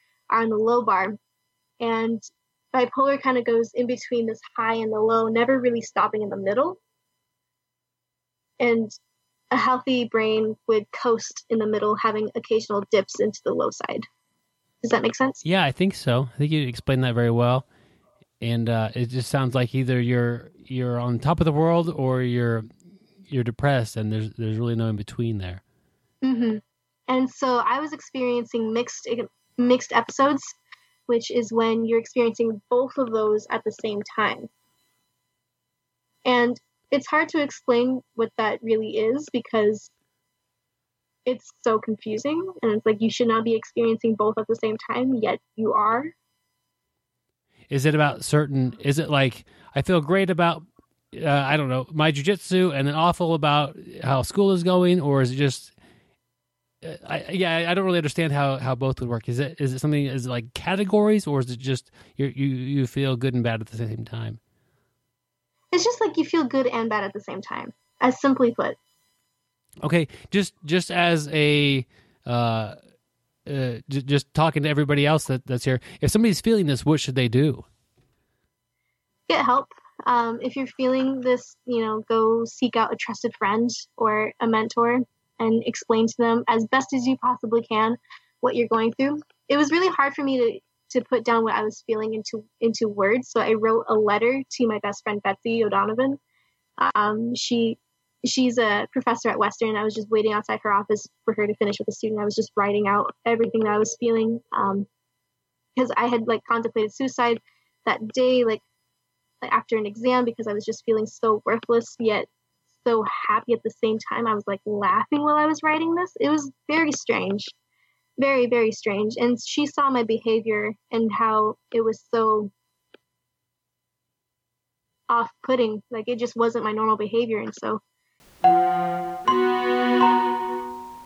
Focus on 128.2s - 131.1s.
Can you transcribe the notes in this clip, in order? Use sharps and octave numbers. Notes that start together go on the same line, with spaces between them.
F3 F#5
B3 F#4 C6
A#5 C6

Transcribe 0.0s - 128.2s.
are in the low bar and bipolar kind of goes in between this high and the low never really stopping in the middle and a healthy brain would coast in the middle, having occasional dips into the low side. Does that make sense? Yeah, I think so. I think you explained that very well. And uh, it just sounds like either you're you're on top of the world or you're you're depressed, and there's there's really no in between there. Mm-hmm. And so I was experiencing mixed mixed episodes, which is when you're experiencing both of those at the same time. And it's hard to explain what that really is because it's so confusing and it's like you should not be experiencing both at the same time yet you are is it about certain is it like i feel great about uh, i don't know my jujitsu and then awful about how school is going or is it just uh, I, yeah, I don't really understand how, how both would work. Is it is it something is it like categories, or is it just you you you feel good and bad at the same time? it's just like you feel good and bad at the same time as simply put okay just just as a uh, uh j- just talking to everybody else that, that's here if somebody's feeling this what should they do get help um, if you're feeling this you know go seek out a trusted friend or a mentor and explain to them as best as you possibly can what you're going through it was really hard for me to to put down what I was feeling into into words. So I wrote a letter to my best friend Betsy O'Donovan. Um, she she's a professor at Western. I was just waiting outside her office for her to finish with a student. I was just writing out everything that I was feeling because um, I had like contemplated suicide that day, like, like after an exam, because I was just feeling so worthless yet so happy at the same time. I was like laughing while I was writing this. It was very strange very very strange and she saw my behavior and how it was so off-putting like it just wasn't my normal behavior and so